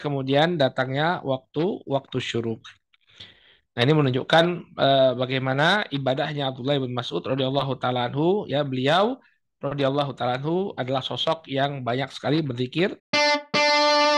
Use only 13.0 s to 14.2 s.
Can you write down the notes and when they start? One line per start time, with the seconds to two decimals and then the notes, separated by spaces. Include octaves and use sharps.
13.14 D4
13.55 D4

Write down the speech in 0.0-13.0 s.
kemudian datangnya waktu waktu syuruk. Nah ini menunjukkan uh, bagaimana ibadahnya Abdullah bin Mas'ud radhiyallahu taala ya beliau radhiyallahu adalah sosok yang banyak sekali berzikir